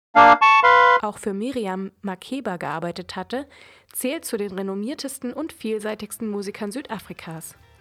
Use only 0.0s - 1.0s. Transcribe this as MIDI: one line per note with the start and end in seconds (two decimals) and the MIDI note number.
0.16 0.33 58
0.16 0.33 62
0.16 0.33 77
0.42 0.60 81
0.42 0.60 85
0.63 0.96 71
0.63 0.96 77
0.63 0.96 84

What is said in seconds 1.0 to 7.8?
auch für Miriam Makeba gearbeitet hatte, zählt zu den renommiertesten und vielseitigsten Musikern Südafrikas.